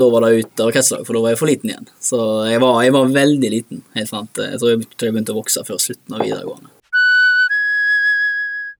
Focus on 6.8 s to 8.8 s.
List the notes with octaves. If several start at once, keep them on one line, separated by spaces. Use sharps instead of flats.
F#6
G#6